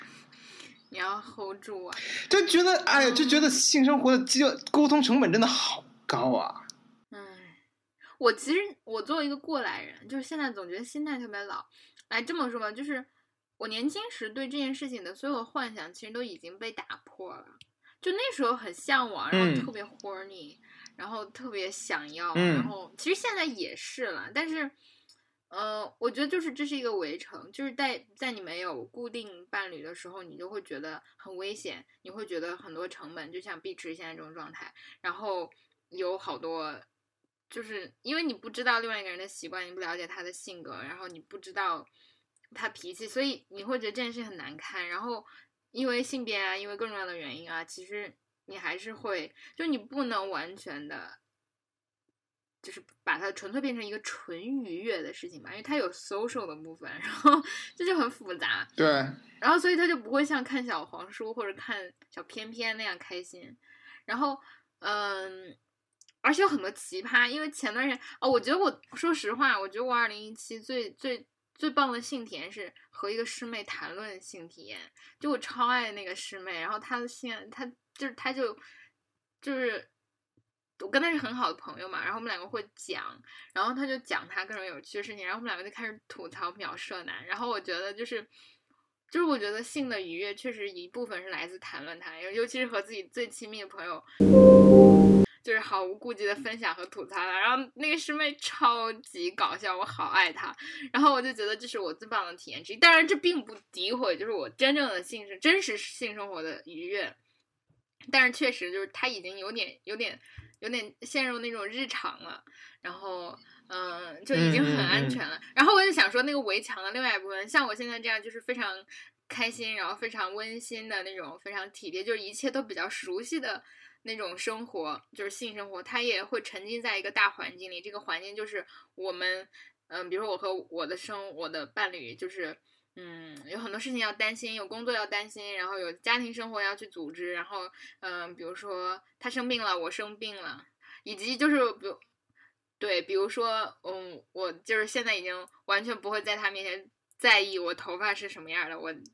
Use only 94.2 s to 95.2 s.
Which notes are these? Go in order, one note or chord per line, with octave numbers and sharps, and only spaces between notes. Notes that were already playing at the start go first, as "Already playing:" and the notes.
Already playing: G#1 G2 D#3
C5
G4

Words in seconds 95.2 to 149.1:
就是毫无顾忌的分享和吐槽他，然后那个师妹超级搞笑，我好爱她，然后我就觉得这是我最棒的体验之一，当然这并不诋毁，就是我真正的性是真实性生活的愉悦，但是确实就是他已经有点有点。有点陷入那种日常了，然后，嗯，就已经很安全了。然后我就想说，那个围墙的另外一部分，像我现在这样，就是非常开心，然后非常温馨的那种，非常体贴，就是一切都比较熟悉的那种生活，就是性生活，它也会沉浸在一个大环境里。这个环境就是我们，嗯，比如说我和我的生我的伴侣，就是嗯，有很多事情要担心，有工作要担心，然后有家庭生活要去组织，然后嗯，比如说他生病了，我生病了，以及就是比如。对，比如说，嗯，我就是现在已经完全不会在他面前在意我头发是什么样的，我